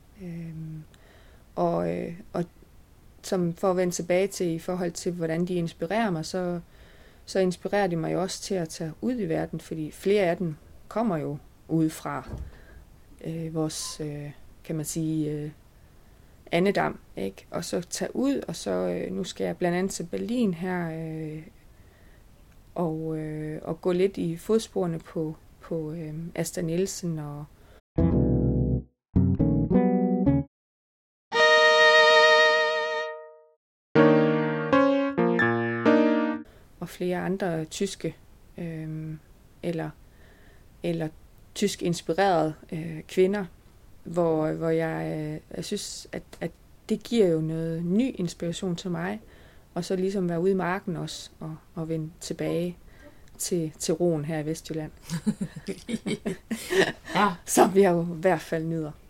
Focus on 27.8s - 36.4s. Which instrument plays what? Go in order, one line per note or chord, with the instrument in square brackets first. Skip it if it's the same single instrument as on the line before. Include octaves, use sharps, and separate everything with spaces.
[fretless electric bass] C2 F2 E3
C2 B2 D3 E3
F#2 C3
A#1 D#3 A3 C#4
F#3 G3 B3
D#2 C#3 C#4
[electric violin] A#4 D#5
[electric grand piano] D#3 A#3 D4 D#4 C#5
C#4 C5 C#5
F3 A#3
A#2 G#6 A6
A#3 D4 D#4